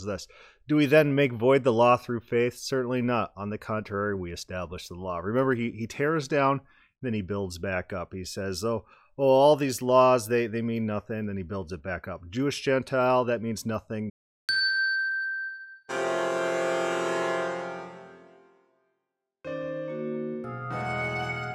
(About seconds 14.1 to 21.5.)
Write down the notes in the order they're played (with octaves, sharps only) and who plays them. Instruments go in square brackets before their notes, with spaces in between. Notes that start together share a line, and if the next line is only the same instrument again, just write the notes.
[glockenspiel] G6
[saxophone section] F#2 C3 F3 A3 G4
[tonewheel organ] D#3 [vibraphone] C#4 [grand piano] C5 D5
[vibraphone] A#3 F#4
[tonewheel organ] B2 G#4 F5 [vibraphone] F#3 D#6 E6
[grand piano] E2 A2 G#3 [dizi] F#5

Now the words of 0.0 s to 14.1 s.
this Do we then make void the law through faith? Certainly not. On the contrary, we establish the law. Remember, he, he tears down then he builds back up. He says, "Oh, oh, all these laws they they mean nothing." Then he builds it back up. Jewish Gentile that means nothing.